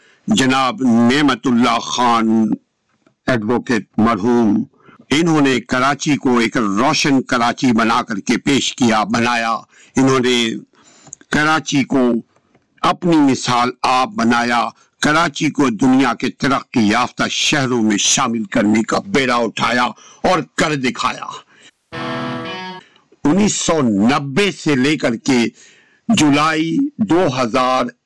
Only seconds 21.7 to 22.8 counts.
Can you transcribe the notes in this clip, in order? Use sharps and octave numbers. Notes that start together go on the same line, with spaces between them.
C#2 B2 E3
F#3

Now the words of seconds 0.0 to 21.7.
جناب نعمت اللہ خان ایڈوکیٹ مرحوم، انہوں نے کراچی کو ایک روشن کراچی بنا کر کے پیش کیا، بنایا۔ انہوں نے کراچی کو اپنی مثال آپ بنایا۔ کراچی کو دنیا کے ترقی یافتہ شہروں میں شامل کرنے کا بیڑا اٹھایا اور کر دکھایا۔